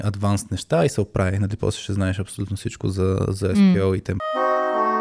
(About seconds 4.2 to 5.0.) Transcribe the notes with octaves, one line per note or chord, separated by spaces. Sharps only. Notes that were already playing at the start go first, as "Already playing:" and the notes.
Already playing: D#5
C4 D#4 F#4
A3 D#4 F#4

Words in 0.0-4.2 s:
адванс неща и се оправи. Нали, после ще знаеш абсолютно всичко за, за SQL mm. и тем